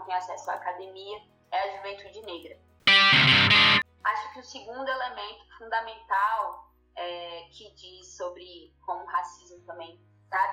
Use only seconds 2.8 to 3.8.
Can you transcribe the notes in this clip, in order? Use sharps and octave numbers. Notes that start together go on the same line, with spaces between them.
G4 D5
D2 C3
G2 C3
G#3 D4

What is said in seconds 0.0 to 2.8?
tem acesso à academia, é a juventude negra.